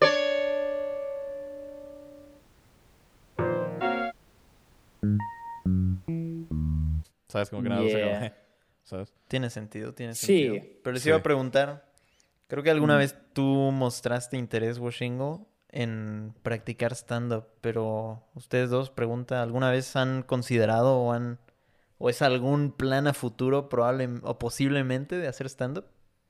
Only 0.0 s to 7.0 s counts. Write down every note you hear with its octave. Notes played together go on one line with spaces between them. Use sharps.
D4 C#5 D5
A#2 D3 D#3 F3 B4 C5
A#3 C4 F#4 A#4 C#5 F5
G#2
A#5
F#2
E3
D#2